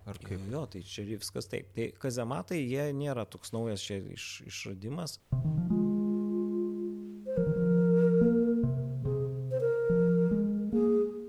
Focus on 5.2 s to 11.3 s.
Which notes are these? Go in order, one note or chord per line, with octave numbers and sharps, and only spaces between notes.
C3
D#3
F3
G#3 F4
C5
F3 A#4
D#3
F3
A#3
C3
C3 G#4
C5
A#4
F3
G#3
A#3 G#4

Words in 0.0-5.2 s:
ar kaip? Jo, tai čia viskas taip. Tai kazematai, jie nėra toks naujas čia iš, išradimas.